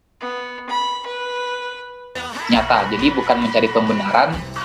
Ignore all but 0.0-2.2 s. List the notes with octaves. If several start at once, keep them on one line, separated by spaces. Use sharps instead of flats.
B3
B5
B4